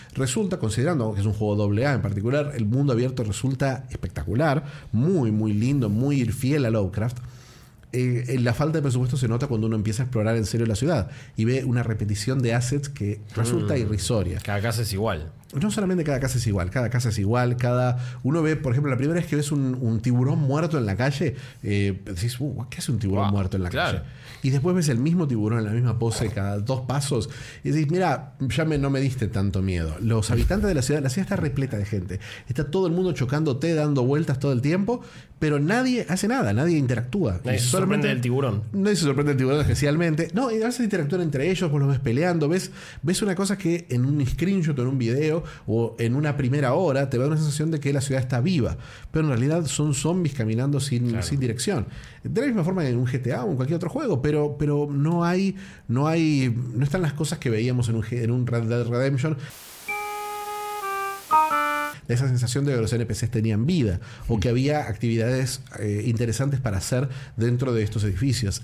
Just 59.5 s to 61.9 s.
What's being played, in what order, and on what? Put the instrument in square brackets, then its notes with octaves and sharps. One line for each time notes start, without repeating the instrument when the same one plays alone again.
[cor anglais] G#4 [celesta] D7
[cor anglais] G#4
G4
[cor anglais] D#4 [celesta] A#5 D#6
[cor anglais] D4 [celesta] E6